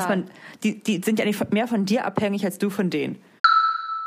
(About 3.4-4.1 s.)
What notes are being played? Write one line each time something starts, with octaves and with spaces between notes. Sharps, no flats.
E6